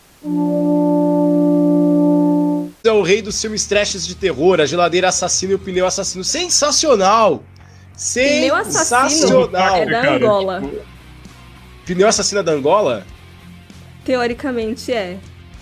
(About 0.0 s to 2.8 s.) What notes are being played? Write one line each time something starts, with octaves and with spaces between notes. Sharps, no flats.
F3 D4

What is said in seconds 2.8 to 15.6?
é o rei dos filmes trashes de terror, a geladeira assassina e o pneu assassino. Sensacional! Sensacional! Pneu assassino é da Angola. Tipo, pneu assassina da Angola? Teoricamente é.